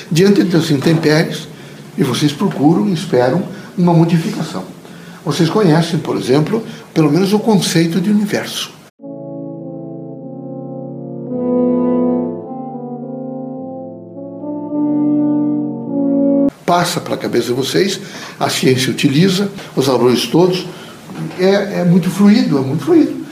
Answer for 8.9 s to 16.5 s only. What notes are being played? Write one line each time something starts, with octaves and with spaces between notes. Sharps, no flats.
C#3 E3 A3 C#4
C4
C#3 F3 A#3
A2 F3 A3 B3
D3 G3 A#3 C4
B3
C4
A2 F3 A3
C#4
D4
C#3 F#3 A#3 D4
A#2 F3 A#3 C#4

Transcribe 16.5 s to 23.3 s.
Passa para a cabeça de vocês, a ciência utiliza, os valores todos, é, é muito fluido, é muito fluido,